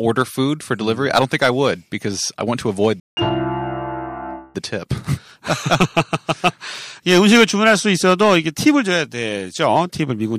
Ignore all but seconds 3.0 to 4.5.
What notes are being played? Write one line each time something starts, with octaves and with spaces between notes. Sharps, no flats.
C2 E4 F4 F7